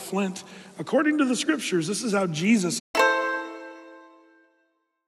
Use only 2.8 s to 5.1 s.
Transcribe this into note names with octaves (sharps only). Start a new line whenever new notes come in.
E4 A4 C5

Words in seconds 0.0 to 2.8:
flint. According to the scriptures, this is how Jesus